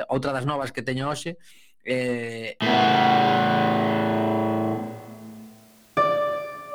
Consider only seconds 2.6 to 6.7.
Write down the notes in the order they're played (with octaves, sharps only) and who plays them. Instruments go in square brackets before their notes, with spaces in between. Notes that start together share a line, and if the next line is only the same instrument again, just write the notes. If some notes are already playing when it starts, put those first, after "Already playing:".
[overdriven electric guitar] A2 B3
[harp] D5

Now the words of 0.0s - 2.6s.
outra das novas que teño hoxe é,